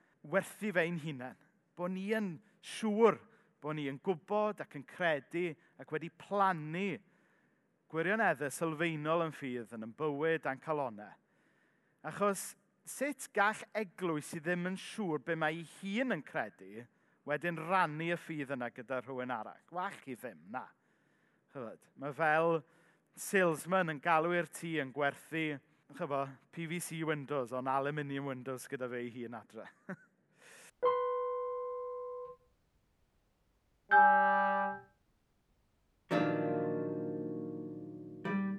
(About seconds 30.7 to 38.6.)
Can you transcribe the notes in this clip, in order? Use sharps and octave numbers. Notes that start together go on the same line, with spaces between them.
B4 C6
G3 G#5 E6 G6
A#2 D#3 F3 F#3 A#3 D4
G3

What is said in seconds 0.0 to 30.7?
werthu fe ein hunain. Bo ni yn siŵr bod ni yn gwybod ac yn credu ac wedi plannu gwirioneddau sylfaenol yn ffydd yn bywyd a'n calonau. Achos sut gall eglwys i ddim yn siŵr be mae ei hun yn credu– wedyn rannu y ffydd yna gyda rhywun arall. Wach i ddim, na. Chybod, mae fel salesman yn galw i'r tŷ yn gwerthu chyfo, PVC windows, ond aluminium windows gyda fe ei hun adre.